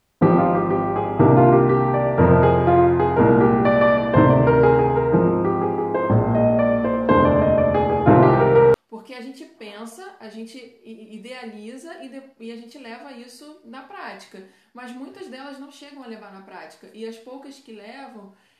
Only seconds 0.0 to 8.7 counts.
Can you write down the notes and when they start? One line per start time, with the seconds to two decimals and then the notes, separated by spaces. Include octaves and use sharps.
0.21 G#1 G#2 F3 C4 G4
0.38 F4
0.55 G4
0.70 G4
0.96 G#4
1.19 C2 C3 D#3 A#3 D4 G4
1.37 F4
1.52 G4
1.69 G4
1.94 D5
2.18 F2 C3 F3 C4 A#4
2.43 G#4
2.67 F4
3.00 G#4
3.16 C2 A#2 G#3 A#4
3.41 G4
3.65 D5
3.81 D5
3.97 D5
4.14 D2 C3 D#3 C5
4.30 D5
4.47 A#4
4.63 G#4
4.79 G#4
4.96 A#4
5.12 G#2 F3 C4 G#4
5.45 G4
5.61 G#4
5.78 G#4
5.94 C5
6.10 A#1 A#2 G#3
6.35 D#5
6.59 D5
6.84 C5
7.08 F1 D#2 D3 G#3 D4 C5
7.25 D5
7.41 D#5
7.58 D5
7.74 G#4
7.90 G#4
8.06 C2 C3 D#3 G#3 C4 F4
8.23 G4
8.40 A#4
8.55 A#4